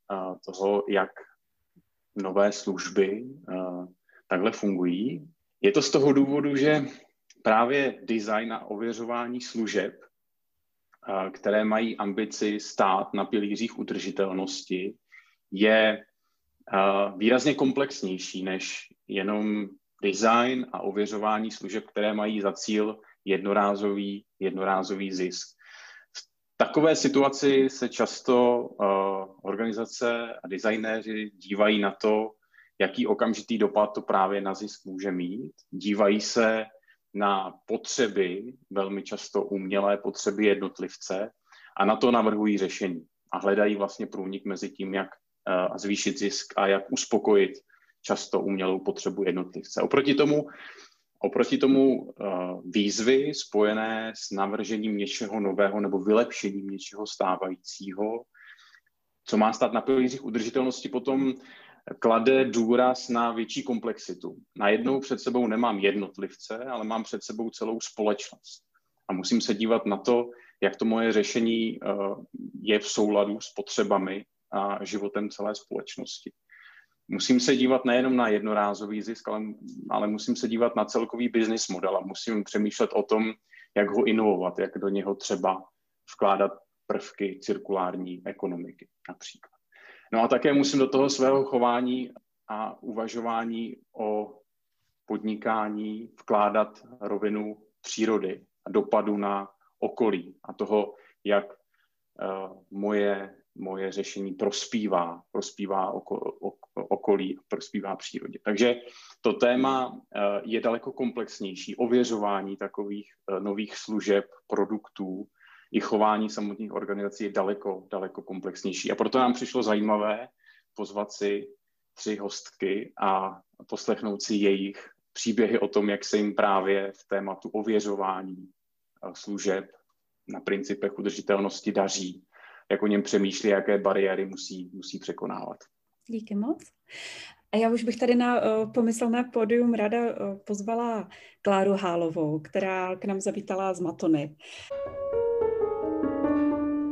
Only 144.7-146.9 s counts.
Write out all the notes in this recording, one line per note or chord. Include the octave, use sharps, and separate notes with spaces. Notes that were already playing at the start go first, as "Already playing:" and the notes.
Already playing: C#5
C#5
A#4
A4
G#4
D#4
C#4
D4
D4